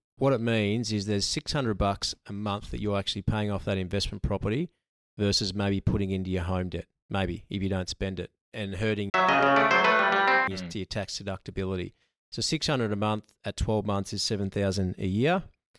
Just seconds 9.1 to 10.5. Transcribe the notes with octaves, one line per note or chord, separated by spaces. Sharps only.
F#3 E5
C#3 D#5
C#3
A3 D5
F#3 C5
A3 B4
G3
G3
C4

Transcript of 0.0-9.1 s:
what it means is there's 600 bucks a month that you're actually paying off that investment property versus maybe putting into your home debt, maybe if you don't spend it and hurting